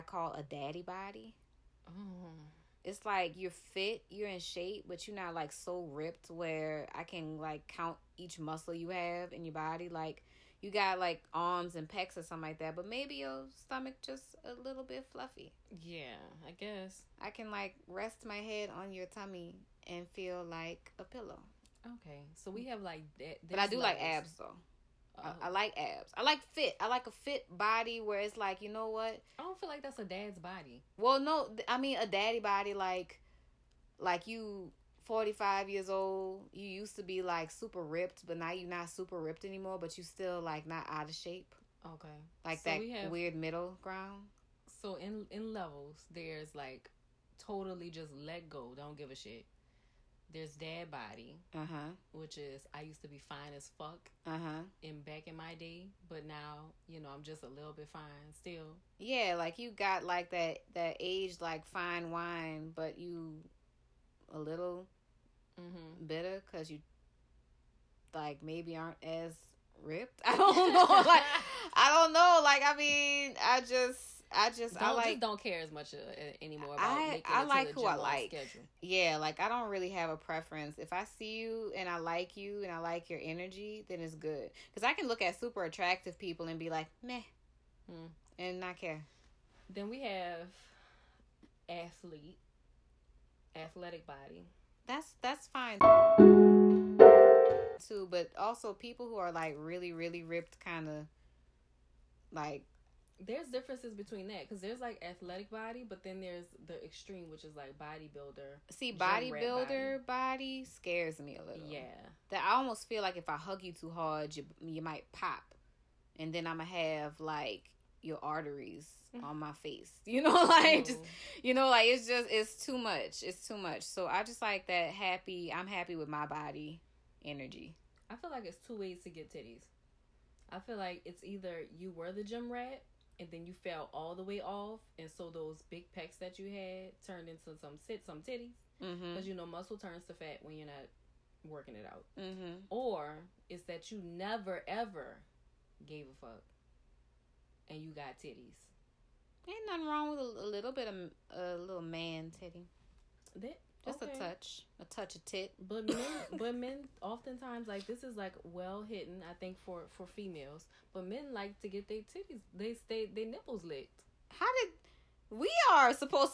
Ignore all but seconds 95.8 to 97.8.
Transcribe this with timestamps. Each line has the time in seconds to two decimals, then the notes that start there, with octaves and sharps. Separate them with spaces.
95.81 E5 C#6
96.18 G#3 F#4
96.99 G4 A4 A#4 C5 E5 F#5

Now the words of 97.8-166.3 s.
too, but also people who are like really really ripped kind of like There's differences between that because there's like athletic body, but then there's the extreme, which is like bodybuilder. see bodybuilder body scares me a little. Yeah, that I almost feel like if I hug you too hard, you you might pop, and then I'm gonna have like your arteries mm-hmm. on my face. You know, like just you know, like it's just it's too much. It's too much. So I just like that happy. I'm happy with my body energy. I feel like it's two ways to get titties. I feel like it's either you were the gym rat and then you fell all the way off, and so those big pecs that you had turned into some sit some titties because you know muscle turns to fat when you're not working it out. Mhm. Or it's that you never ever gave a fuck and you got titties. Ain't nothing wrong with a, a little bit of a little man titty. That Just okay. a touch, a touch of tit. But men, but men oftentimes like this is like well hidden. I think for for females, but men like to get their titties, they stay their nipples licked. How did we are supposed